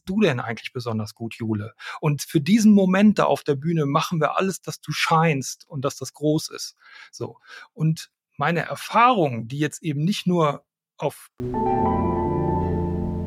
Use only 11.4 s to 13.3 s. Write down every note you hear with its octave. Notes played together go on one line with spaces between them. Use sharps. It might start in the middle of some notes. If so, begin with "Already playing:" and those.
Already playing: B2
A3 A5
G5
F2 A5
B5
F3
A5
D3
F2 A5
A3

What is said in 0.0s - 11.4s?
du denn eigentlich besonders gut, Jule? Und für diesen Moment da auf der Bühne machen wir alles, dass du scheinst und dass das groß ist. So. Und meine Erfahrung, die jetzt eben nicht nur auf